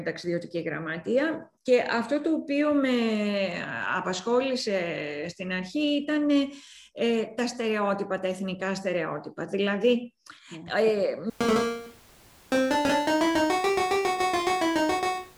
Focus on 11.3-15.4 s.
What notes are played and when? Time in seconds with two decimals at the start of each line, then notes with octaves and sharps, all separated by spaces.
11.41 A#3
11.48 A3
11.56 A#3
12.52 C4
12.71 D4
12.85 C#4
12.89 D4
13.07 D#4
13.21 E4
13.35 D#4
13.50 F#4
13.64 G4
13.77 F#4
13.91 G4
14.05 F#4
14.19 F#4
14.34 F4
14.47 F#4
14.61 E4
14.76 D#4
14.89 F#4
15.02 F#4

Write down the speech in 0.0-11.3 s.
την ταξιδιωτική γραμματεία και αυτό το οποίο με απασχόλησε στην αρχή ήταν ε, τα στερεότυπα, τα εθνικά στερεότυπα. Δηλαδή, ε,